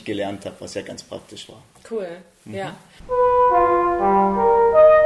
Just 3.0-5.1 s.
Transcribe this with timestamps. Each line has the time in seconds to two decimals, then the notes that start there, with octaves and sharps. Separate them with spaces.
3.11 B4
3.51 F4
4.00 G3
4.36 A#4
4.73 D#5